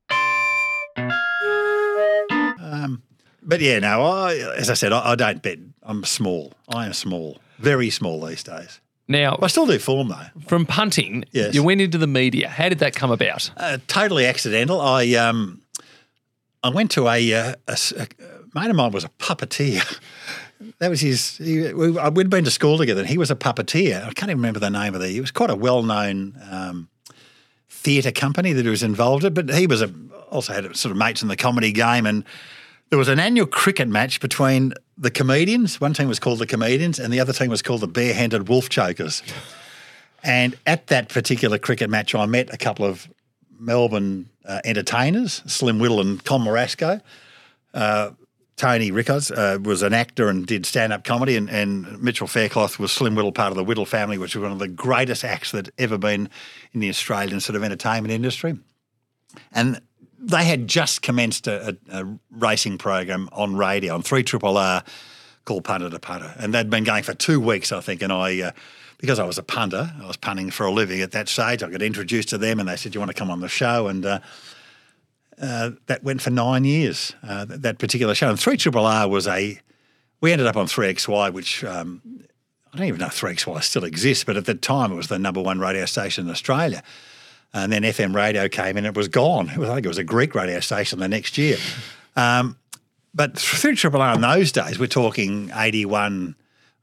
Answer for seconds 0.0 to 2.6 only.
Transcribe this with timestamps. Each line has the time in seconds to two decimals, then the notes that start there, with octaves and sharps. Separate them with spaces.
0.11 D5 C6 D7
0.98 B2
1.10 F5 G#6
1.42 G#4
1.96 D#5
2.31 A#3 B3 D4 A6